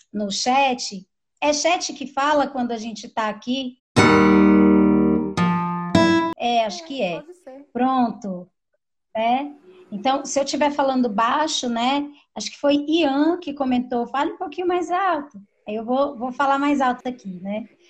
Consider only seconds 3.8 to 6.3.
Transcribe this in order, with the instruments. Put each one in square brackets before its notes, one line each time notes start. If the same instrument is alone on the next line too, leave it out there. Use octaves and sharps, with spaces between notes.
[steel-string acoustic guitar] D#2 D#3 G3 F#5
F3
E4